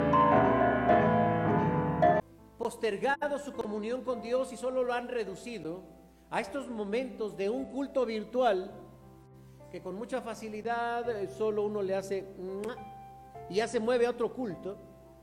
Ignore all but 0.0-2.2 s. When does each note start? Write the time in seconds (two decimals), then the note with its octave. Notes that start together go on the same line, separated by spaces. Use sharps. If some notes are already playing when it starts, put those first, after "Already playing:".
Already playing: E2 C#3 E3 A3 D4
0.13 A#5 C6
0.31 C#2 B2 G3 E5 F#5
0.60 D#5 F5
0.88 A2 E3 G#3 D#5 F5
1.45 D#2 D3 F3 G#3 B3
2.02 F3 G#3 C4 D#4 D#5 F5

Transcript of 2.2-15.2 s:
postergado su comunión con Dios y solo lo han reducido a estos momentos de un culto virtual, que con mucha facilidad eh, solo uno le hace y ya se mueve a otro culto,